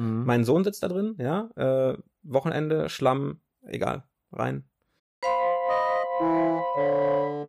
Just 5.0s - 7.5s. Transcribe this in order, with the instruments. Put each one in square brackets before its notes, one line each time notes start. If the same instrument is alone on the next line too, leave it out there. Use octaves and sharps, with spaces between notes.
[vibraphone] C5 F5 C6 [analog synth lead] B5
[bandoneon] D#5
[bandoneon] E3 [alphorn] E4
[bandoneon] D3 [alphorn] C#5